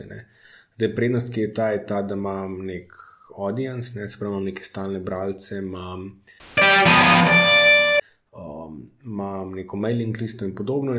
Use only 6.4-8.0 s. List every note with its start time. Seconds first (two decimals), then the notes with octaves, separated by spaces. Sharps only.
6.58 G4 D5
6.86 F3 B3
7.27 D5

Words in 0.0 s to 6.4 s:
Ne. Zdaj, prednost, ki je ta, je ta, da imam nek audience, ne, se pravi, imam neke stalne bralce, imam,